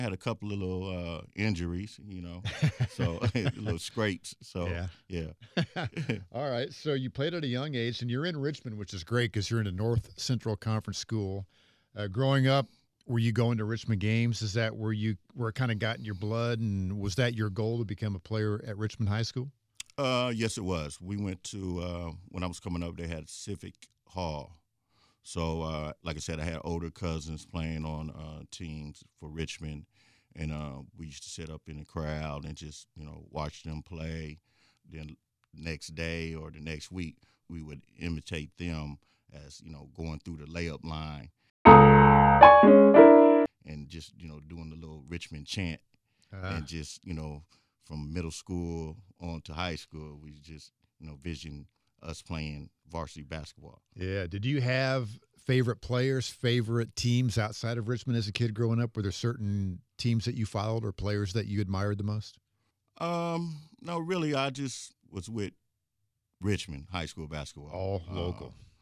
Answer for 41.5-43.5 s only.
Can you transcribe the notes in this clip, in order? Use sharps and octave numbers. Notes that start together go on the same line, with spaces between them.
C#2 A4 A#5 D#6 C#7
D5 G#5 C#6
G#3 C#4
D4 E4 A#4